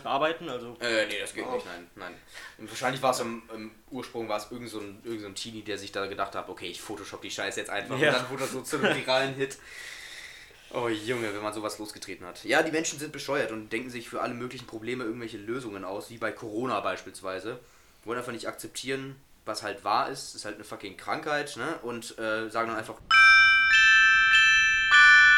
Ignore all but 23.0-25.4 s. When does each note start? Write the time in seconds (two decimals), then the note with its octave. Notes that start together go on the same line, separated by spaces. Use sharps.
23.11 E6 G6 D7
23.71 A6 E7 G7
24.31 A6 E7 G7
24.91 D6 F#6 A6 D7 G7